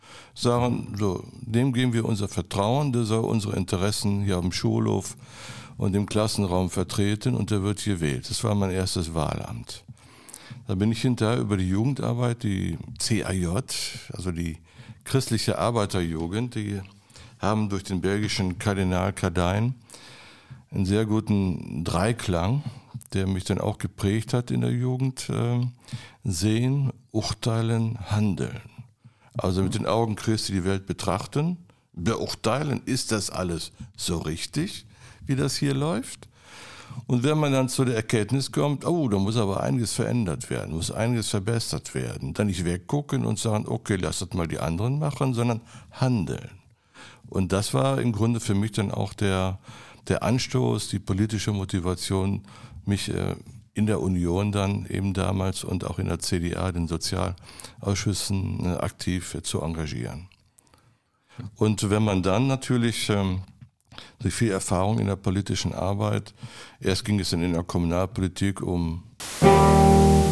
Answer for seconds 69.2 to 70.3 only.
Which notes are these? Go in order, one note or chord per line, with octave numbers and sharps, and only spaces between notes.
D#2 G3 G4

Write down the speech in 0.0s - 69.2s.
sagen, so, dem geben wir unser Vertrauen, der soll unsere Interessen hier am Schulhof und im Klassenraum vertreten und der wird gewählt. Das war mein erstes Wahlamt. Da bin ich hinterher über die Jugendarbeit, die CAJ, also die christliche Arbeiterjugend, die haben durch den belgischen Kardinal Kadein einen sehr guten Dreiklang, der mich dann auch geprägt hat in der Jugend, äh, sehen, urteilen, handeln. Also mit den Augen Christi die Welt betrachten, beurteilen, ist das alles so richtig, wie das hier läuft? Und wenn man dann zu der Erkenntnis kommt, oh, da muss aber einiges verändert werden, muss einiges verbessert werden, dann nicht weggucken und sagen, okay, lass das mal die anderen machen, sondern handeln. Und das war im Grunde für mich dann auch der, der Anstoß, die politische Motivation, mich äh, in der Union dann eben damals und auch in der CDA, den Sozialausschüssen, äh, aktiv zu engagieren. Und wenn man dann natürlich ähm, durch viel Erfahrung in der politischen Arbeit. Erst ging es dann in der Kommunalpolitik um